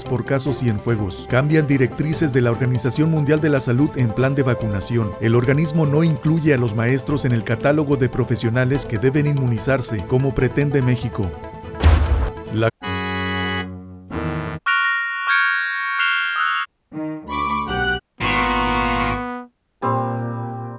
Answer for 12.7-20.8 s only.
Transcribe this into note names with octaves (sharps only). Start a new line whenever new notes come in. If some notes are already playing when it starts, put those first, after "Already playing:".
F#2 F#4 G#4 B5
E2 A2 D#3
C#6 F6 F#6 A#6 D7 F7
A#6
C#6 F6 G6 G#6 C#7 D7
F6 F#6 C7 E7 F7 G7
D#6 E6 F#6
D#3
D2 B5 C#6 D6
B1 G4 F#5 F#6
G#1 A#2 B3 C#6
A#2 G3 C4